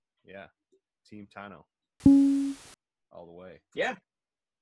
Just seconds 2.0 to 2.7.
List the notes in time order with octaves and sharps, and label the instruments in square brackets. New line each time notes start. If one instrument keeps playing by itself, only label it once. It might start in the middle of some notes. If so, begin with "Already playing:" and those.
[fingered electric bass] C#4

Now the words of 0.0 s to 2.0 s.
yeah, Team Tano,